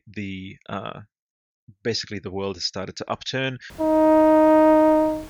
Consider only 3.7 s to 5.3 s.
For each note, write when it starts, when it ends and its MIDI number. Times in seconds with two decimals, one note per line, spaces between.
3.81 5.26 63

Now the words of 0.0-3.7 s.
The uh, basically the world has started to upturn.